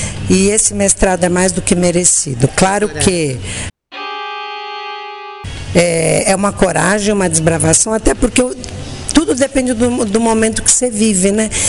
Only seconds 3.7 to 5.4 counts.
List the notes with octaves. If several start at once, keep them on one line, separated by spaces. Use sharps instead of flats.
G4 G#4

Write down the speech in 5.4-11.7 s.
é, é uma coragem, uma desbravação, até porque eu tudo depende do, do momento que você vive, né?